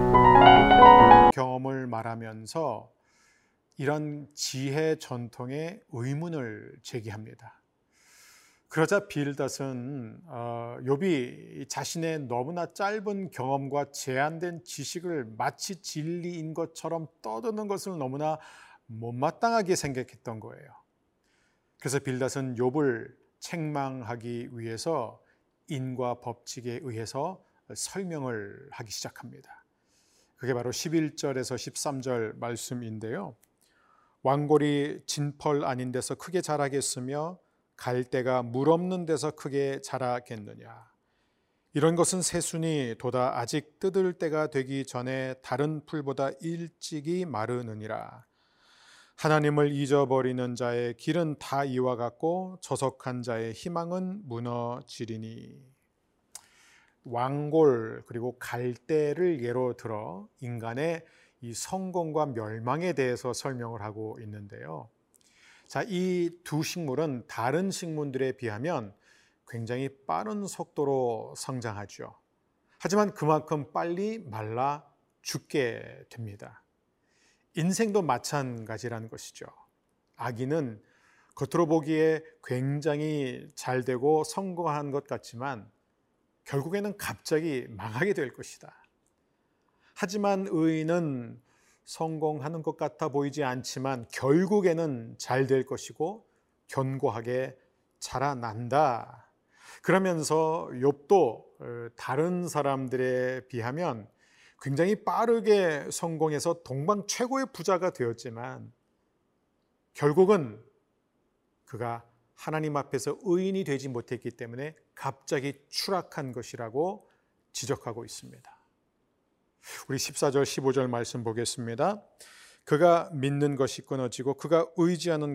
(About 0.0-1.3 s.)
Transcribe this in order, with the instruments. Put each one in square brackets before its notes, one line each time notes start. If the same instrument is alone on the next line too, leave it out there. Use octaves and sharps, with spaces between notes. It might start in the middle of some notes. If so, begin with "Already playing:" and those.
Already playing: [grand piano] B2 F#3
B2 B5
A#5
C#4 G#5
F5
F#5
G#3 F#5
F#5
B3 B5
A#5
A#2 A#5
G#5